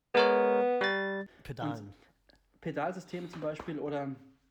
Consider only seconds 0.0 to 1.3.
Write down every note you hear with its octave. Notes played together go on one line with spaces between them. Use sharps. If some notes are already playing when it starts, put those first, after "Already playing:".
G#3 B3 A#4 C#5
G3 A6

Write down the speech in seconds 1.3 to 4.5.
Pedalen. Und Pedalsysteme zum Beispiel oder,